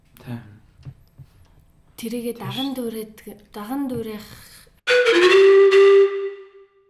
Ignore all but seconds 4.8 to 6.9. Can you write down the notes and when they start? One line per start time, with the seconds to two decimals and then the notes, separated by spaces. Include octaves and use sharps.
4.88 B4
5.05 A#4
5.13 F4
5.21 F#4
5.29 G4
5.71 G4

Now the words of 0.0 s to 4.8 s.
Тий. Тэрийгэ даган дүүрээд даган дүүрэх